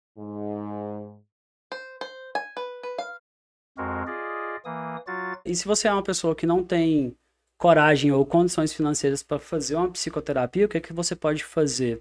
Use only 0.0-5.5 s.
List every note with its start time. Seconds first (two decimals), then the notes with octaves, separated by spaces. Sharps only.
0.18 G#2
1.72 C5
2.01 C5
2.35 G#5
2.57 B4
2.83 B4
2.98 F5
3.78 F2 G#3 C4 F#4 A#4
4.07 F4 G#4 D5 D#5
4.65 E3 A#3 D#6
5.07 F#3 F4 F#4 A6